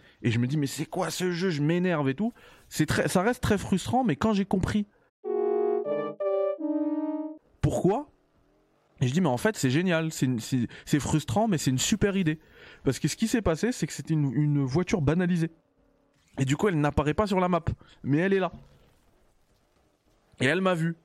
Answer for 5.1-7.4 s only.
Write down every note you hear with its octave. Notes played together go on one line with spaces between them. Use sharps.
A#3 F4 F#4 G#4
D3 D#3 G#3 A4 D5
G4 C#5 D5
D4 D#4